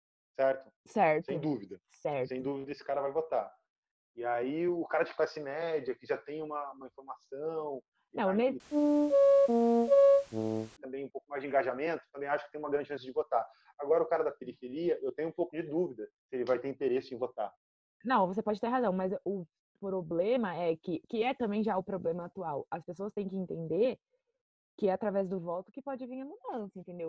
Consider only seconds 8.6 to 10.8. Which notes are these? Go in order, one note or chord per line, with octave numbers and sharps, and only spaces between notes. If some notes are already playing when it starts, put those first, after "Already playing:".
D4
C#5
A#3
C#5
A2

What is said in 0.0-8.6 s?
Certo? Certo. Sem dúvida. Certo. Sem dúvida, esse cara vai votar. E aí, o cara de classe média, que já tem uma, uma informação, não, e,